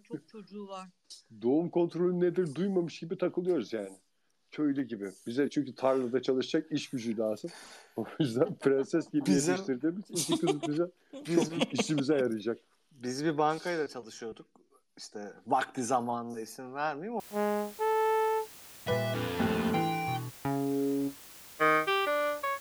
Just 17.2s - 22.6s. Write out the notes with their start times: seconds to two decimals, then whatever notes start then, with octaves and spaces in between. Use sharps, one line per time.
17.33 G#3
17.80 A4
18.88 A#2 G3 B4 E5
19.14 F2 D4 A4 F6
19.39 A#1 D#2 A2 A5 F#6
19.74 E3 G5 C6
20.07 B2
20.45 C#3
21.60 D#3
21.87 G4
22.07 D4
22.43 C#5